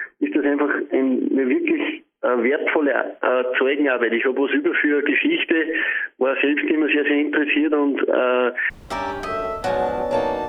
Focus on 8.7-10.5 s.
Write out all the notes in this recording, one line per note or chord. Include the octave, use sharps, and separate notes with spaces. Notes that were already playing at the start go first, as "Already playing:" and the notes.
G2 C#4 G4 A#4 D5 E5
F#2 A3 D#5 E5
G#2 F3 F#3 B3 C#4 D4 F#4 A5
F#3 A#3 D#4 A5